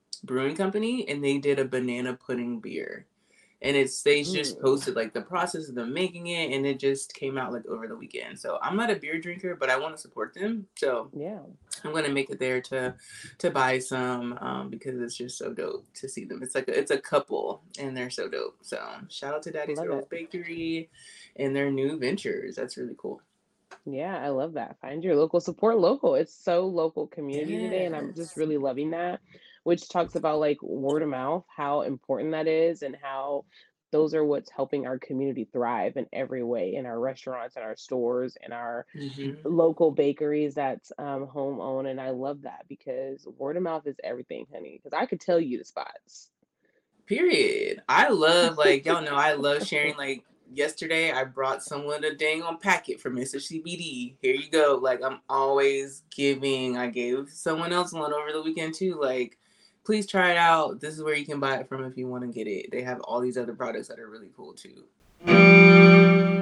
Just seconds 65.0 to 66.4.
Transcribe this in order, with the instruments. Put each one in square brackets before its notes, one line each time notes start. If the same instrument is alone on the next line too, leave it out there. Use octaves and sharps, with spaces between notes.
[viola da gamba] F3 G3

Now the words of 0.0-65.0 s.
brewing company, and they did a banana pudding beer and it's they just posted like the process of them making it and it just came out like over the weekend. So i'm not a beer drinker but i want to support them. So yeah. I'm gonna make it there to to buy some um, because it's just so dope to see them. It's like a, it's a couple and they're so dope. So shout out to daddy's girls bakery and their new ventures. That's really cool. Yeah, I love that. Find your local, support local. It's so local community yes. today, and I'm just really loving that which talks about like word of mouth, how important that is, and how those are what's helping our community thrive in every way in our restaurants and our stores and our mm-hmm. local bakeries that's um, home owned and i love that because word of mouth is everything honey because i could tell you the spots. Period. I love like y'all know i love sharing like yesterday i brought someone a dang on packet for mr cbd here you go. Like i'm always giving. I gave someone else one over the weekend too like please try it out. This is where you can buy it from if you want to get it. They have all these other products that are really cool too.